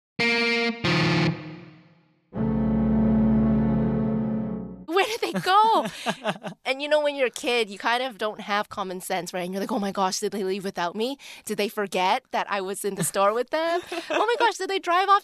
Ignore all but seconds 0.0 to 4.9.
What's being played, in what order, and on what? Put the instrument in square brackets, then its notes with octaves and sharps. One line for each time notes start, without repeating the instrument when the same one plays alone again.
[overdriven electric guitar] A#3
D#3 F3
[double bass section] B1 C#3 F3 F#3 A3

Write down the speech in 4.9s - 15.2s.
Where did they go? and you know, when you're a kid, you kind of don't have common sense, right? And you're like, oh my gosh, did they leave without me? Did they forget that I was in the store with them? oh my gosh, did they drive off?